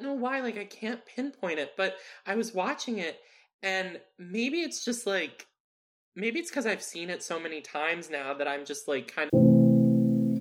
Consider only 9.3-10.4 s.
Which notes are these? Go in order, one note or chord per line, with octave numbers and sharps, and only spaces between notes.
C3 E3 A3 C4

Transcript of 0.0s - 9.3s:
know why, like, I can't pinpoint it, but I was watching it, and maybe it's just like, maybe it's because I've seen it so many times now that I'm just like kind